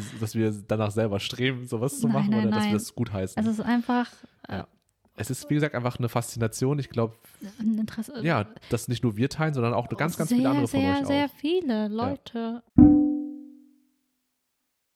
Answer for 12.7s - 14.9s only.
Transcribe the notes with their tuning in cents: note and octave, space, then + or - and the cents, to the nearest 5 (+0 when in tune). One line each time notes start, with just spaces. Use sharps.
B3 +40 D4 +10